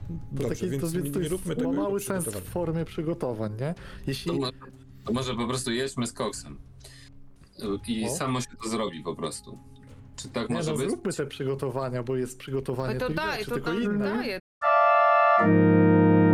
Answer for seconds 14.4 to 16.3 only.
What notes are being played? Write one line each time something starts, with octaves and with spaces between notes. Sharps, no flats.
D5 E5 F5 A5
G#2 F3 A#3 D#4 A#4